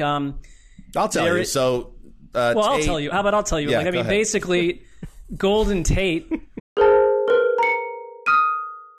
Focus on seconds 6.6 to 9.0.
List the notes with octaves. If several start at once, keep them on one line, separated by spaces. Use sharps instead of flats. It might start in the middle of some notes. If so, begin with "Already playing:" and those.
G#4 A#4 C5 A5
A#4 B4
A#5 C#7
D#6 F6 D#7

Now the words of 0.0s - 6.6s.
Um, I'll tell you. is- So, uh, well, I'll tell you. How about I'll tell you? Yeah, like, I mean, ahead. basically, Golden Tate.